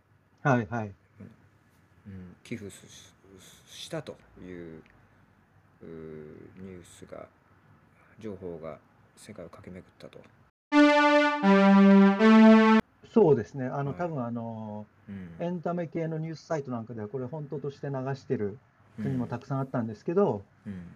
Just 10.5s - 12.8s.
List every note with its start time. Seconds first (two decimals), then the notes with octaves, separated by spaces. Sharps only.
10.72 D4
11.42 G3
12.19 A3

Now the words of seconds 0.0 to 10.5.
はい、はい。うん、寄付ししたというニュースが情報が世界を駆け巡ったと、